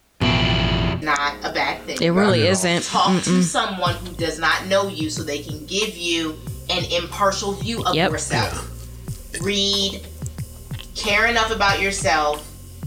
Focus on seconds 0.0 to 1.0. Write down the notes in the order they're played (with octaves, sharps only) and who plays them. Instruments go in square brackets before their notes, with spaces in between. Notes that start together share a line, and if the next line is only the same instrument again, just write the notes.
[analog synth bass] A1 [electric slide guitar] F2 E4 G5 [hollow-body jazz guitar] B2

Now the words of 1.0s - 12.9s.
not a bad thing. It really Not isn't. Talk to someone who does not know you, so they can give you an impartial view of Yep. yourself. Read, care enough about yourself